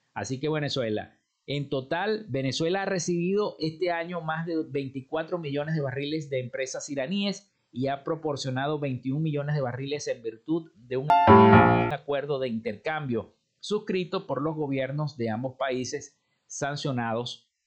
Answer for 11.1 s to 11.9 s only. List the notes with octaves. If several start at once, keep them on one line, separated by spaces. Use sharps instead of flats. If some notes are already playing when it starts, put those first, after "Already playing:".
Already playing: F5 A5
A2 G3
A#1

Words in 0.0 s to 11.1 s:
Así que Venezuela, en total, Venezuela ha recibido este año más de 24 millones de barriles de empresas iraníes y ha proporcionado 21 millones de barriles en virtud de un